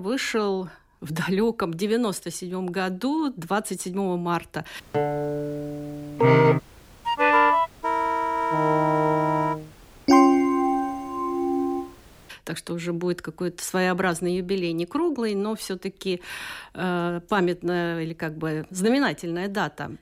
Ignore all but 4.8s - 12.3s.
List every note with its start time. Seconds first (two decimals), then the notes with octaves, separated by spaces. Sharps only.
4.94 D3
6.21 C3 D#3 A#4
7.05 A#5
7.19 D4 B4
7.33 A#4 B5
7.52 E5
7.84 E4 A#4
8.53 D#3
10.08 C#4 F4 G5 C6